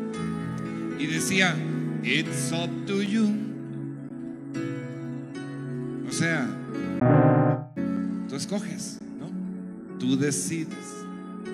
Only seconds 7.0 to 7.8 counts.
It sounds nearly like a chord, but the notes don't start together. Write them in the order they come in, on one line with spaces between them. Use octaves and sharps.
B2 D#3 D3 C4